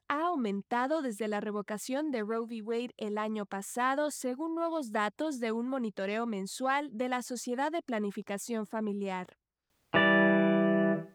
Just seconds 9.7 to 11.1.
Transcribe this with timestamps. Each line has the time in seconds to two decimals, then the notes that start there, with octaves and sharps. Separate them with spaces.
9.94 E3 G3 D5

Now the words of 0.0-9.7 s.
ha aumentado desde la revocación de Roe v. Wade el año pasado, según nuevos datos de un monitoreo mensual de la Sociedad de Planificación Familiar